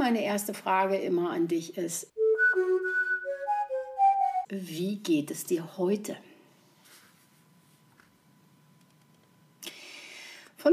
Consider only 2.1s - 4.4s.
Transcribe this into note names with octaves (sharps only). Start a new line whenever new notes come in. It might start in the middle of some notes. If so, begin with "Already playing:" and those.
A4
F#6
F#4
F#6
C#5
G#5
C5
G5
F#5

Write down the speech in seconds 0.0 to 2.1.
meine erste Frage immer an dich ist,